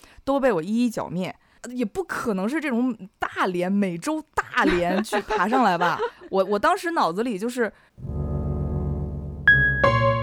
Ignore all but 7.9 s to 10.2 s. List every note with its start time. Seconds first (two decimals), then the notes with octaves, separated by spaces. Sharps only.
8.01 F#1 D2
9.48 C2 C#3 G#6
9.84 A#2 C#5 C6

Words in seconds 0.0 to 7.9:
都被我一一剿灭。也不可能是这种大连美洲大连去 爬上来吧？我我当时脑子里就是。